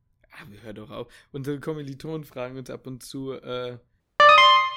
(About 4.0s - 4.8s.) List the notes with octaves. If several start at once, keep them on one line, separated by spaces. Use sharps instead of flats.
D5
D#6
C6